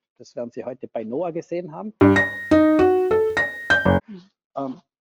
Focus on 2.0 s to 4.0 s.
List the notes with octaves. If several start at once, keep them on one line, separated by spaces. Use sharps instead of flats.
G2
A#6
D#4
F#4
A4
A#6
G6
F#1